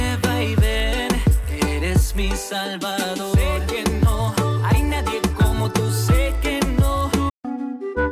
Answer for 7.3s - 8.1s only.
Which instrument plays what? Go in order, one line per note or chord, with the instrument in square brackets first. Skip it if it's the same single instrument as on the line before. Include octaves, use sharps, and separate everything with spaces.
[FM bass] B3 [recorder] C#4
[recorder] C#4
G4
[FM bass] D2 [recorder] D4 [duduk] B4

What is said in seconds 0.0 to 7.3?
Mi salvador. Sé que no hay nadie como tú, sé que no